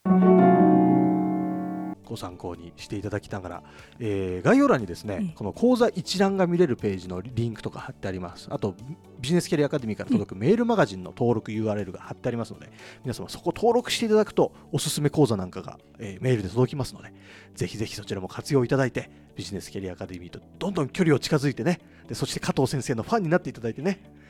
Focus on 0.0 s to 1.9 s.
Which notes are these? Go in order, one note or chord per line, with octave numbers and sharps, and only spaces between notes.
F#3 F#4
A3 F#4
C#3 F4
F#3 D#4
C#3
C#3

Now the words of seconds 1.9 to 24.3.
ご参考にしていただきながら、えー概要欄にですね、うん。この講座一覧が見れるページのリンクとか貼ってあります。あと ビジネスキャリアアカデミーから届くメールマガジンの登録 URL が貼ってありますので 皆様そこ登録していただくとおすすめ講座なんかが、えーメールで届きますのでぜひぜひそちらも活用いただいてビジネスキャリアアカデミーとどんどん距離を近づいてねでそして加藤先生のファンになっていただいてね